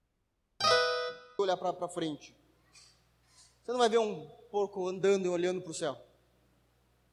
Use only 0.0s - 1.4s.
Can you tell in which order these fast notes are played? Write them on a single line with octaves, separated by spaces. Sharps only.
G5 D#5 E5 B4